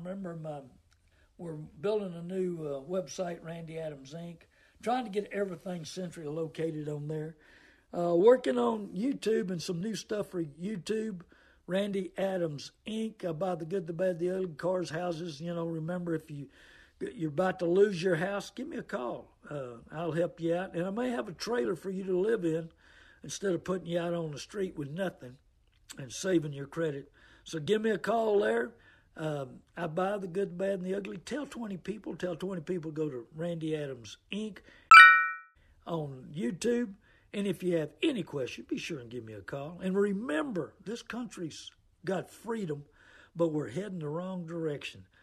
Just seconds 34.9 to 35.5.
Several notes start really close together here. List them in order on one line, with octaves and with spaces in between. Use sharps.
E6 D7 F#6 A#6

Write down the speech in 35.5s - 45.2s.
on YouTube. And if you have any question, be sure and give me a call. And remember, this country's got freedom, but we're heading the wrong direction.